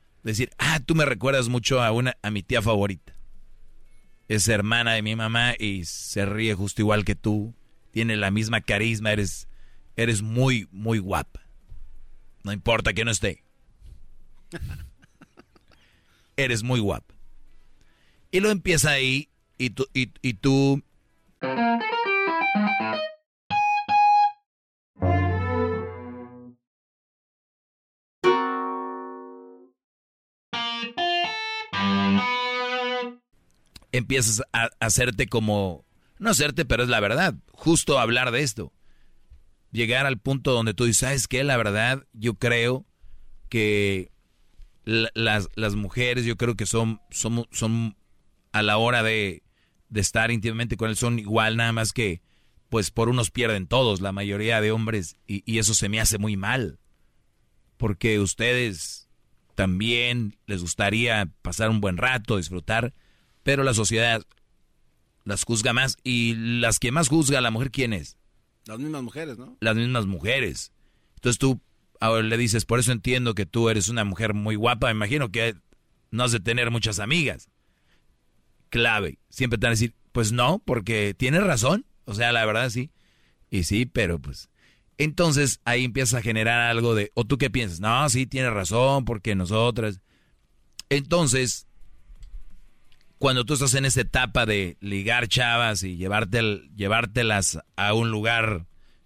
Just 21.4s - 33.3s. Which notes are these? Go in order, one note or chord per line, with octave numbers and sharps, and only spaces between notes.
C3
A#3
A4
A#4
G4
E4
G5
G#3
G5
A2
D#5
G#5
G#5
F#2 D3 F4
B3 A4
B2
C4 F#4 A#4 D5
A#3
F4
A4
G2
B3